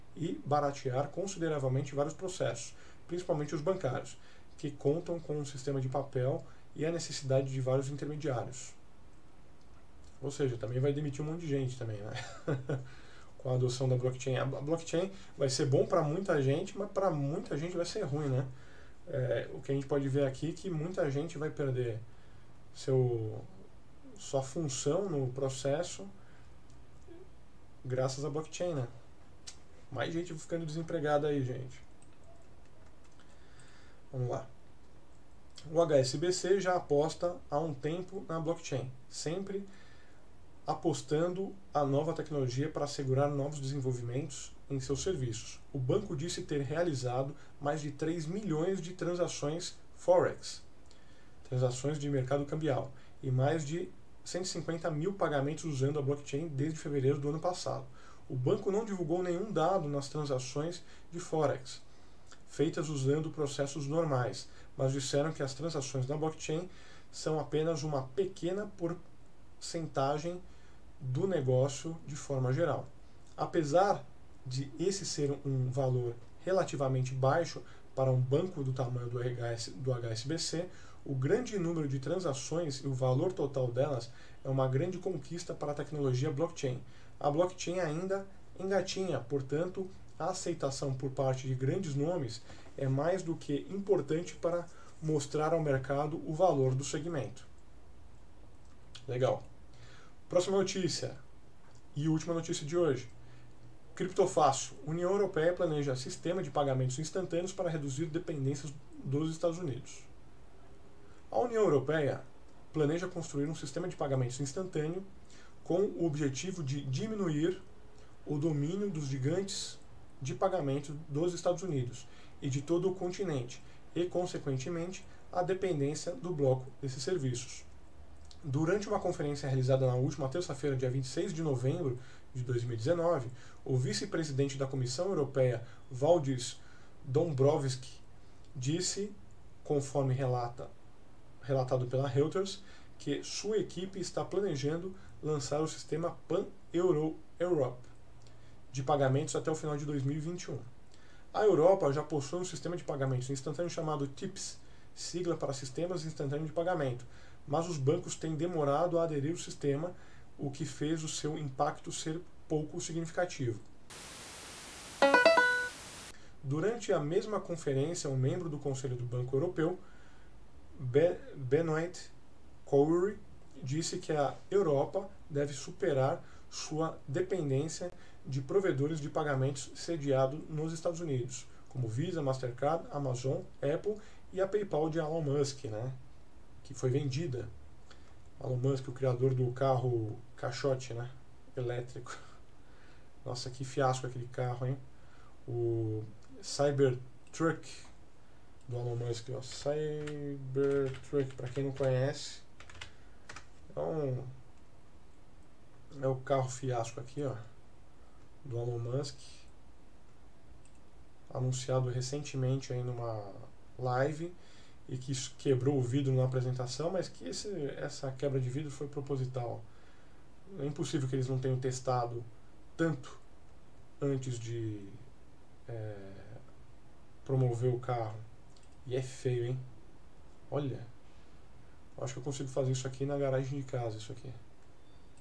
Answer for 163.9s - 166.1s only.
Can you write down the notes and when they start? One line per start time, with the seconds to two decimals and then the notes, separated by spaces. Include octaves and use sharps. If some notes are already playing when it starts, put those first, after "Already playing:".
165.02 C#4
165.14 B4
165.25 E5
165.37 B4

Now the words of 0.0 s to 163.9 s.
e baratear consideravelmente vários processos, principalmente os bancários, que contam com um sistema de papel e a necessidade de vários intermediários. Ou seja, também vai demitir um monte de gente também, né? com a adoção da blockchain. A blockchain vai ser bom para muita gente, mas para muita gente vai ser ruim, né? É, o que a gente pode ver aqui é que muita gente vai perder seu, sua função no processo graças à blockchain, né? Mais gente ficando desempregada aí, gente. Vamos lá. O HSBC já aposta há um tempo na blockchain, sempre apostando a nova tecnologia para assegurar novos desenvolvimentos em seus serviços. O banco disse ter realizado mais de 3 milhões de transações Forex, transações de mercado cambial, e mais de 150 mil pagamentos usando a blockchain desde fevereiro do ano passado. O banco não divulgou nenhum dado nas transações de Forex, feitas usando processos normais, mas disseram que as transações na blockchain são apenas uma pequena porcentagem do negócio de forma geral. Apesar de esse ser um valor relativamente baixo para um banco do tamanho do, do HSBC, o grande número de transações e o valor total delas é uma grande conquista para a tecnologia blockchain. A blockchain ainda engatinha, portanto, a aceitação por parte de grandes nomes é mais do que importante para mostrar ao mercado o valor do segmento. Legal. Próxima notícia e última notícia de hoje. Criptofácil. União Europeia planeja sistema de pagamentos instantâneos para reduzir dependências dos Estados Unidos. A União Europeia planeja construir um sistema de pagamentos instantâneo com o objetivo de diminuir o domínio dos gigantes de pagamento dos Estados Unidos e de todo o continente e, consequentemente, a dependência do bloco desses serviços. Durante uma conferência realizada na última terça-feira, dia 26 de novembro de 2019, o vice-presidente da Comissão Europeia, Valdis Dombrovski, disse, conforme relata relatado pela Reuters, que sua equipe está planejando lançar o sistema Pan-Euro-Europe de pagamentos até o final de 2021. A Europa já possui um sistema de pagamentos instantâneo chamado TIPS, sigla para Sistemas Instantâneos de Pagamento, mas os bancos têm demorado a aderir ao sistema, o que fez o seu impacto ser pouco significativo.